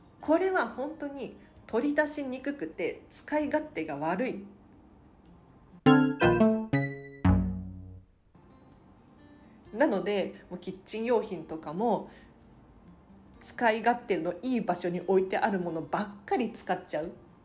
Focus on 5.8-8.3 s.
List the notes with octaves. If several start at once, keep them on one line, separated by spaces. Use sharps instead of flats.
D3 C4 A4 F6 G#6
A#1 D#3 F4 B4 G6 E7
A3
C#3 B6
A#1 F#2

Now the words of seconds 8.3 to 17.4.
なのでもうキッチン用品とかも使い勝手のいい場所に置いてあるものばっかり使っちゃう。